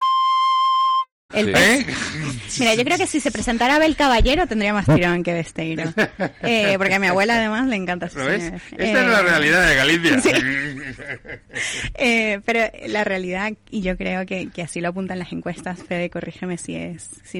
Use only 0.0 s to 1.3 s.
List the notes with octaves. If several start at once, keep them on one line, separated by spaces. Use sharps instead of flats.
C6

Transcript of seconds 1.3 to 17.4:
El ¿Eh? Mira, yo creo que si se presentara Abel Caballero tendría más tirón que Besteiro. Eh, porque a mi abuela además le encanta ¿Lo ves? Esta Eh, es la realidad de Galicia. Sí. Eh, pero la realidad, y yo creo que, que así lo apuntan las encuestas, Fede, corrígeme si es si